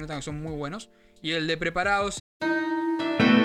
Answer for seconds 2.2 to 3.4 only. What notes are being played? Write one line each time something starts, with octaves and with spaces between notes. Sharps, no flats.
D#4 E4
D4 E5
A3 B3 F#4 A4 G5